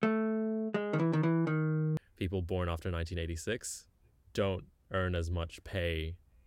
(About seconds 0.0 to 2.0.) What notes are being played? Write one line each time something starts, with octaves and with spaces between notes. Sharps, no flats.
A3
G#3
D#3
E3
D#3
E3
D#3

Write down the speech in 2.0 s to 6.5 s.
people born after 1986 don't earn as much pay